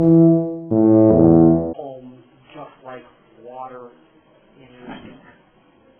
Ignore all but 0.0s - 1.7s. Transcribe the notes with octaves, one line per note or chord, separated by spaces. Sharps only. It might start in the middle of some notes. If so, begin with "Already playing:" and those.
Already playing: E3
A2
E2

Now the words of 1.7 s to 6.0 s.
homes, just like water in your